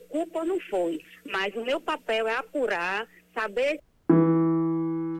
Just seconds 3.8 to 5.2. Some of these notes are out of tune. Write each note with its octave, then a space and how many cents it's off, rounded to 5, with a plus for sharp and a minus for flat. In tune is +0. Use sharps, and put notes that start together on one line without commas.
E3 -10